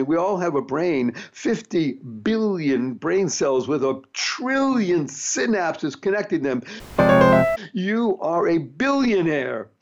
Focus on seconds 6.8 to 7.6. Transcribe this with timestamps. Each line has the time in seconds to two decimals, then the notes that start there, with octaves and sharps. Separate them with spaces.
6.98 C3 F3 G#3 C4 D5
7.09 C#5
7.21 C5
7.32 E5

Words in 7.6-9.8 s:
You are a billionaire.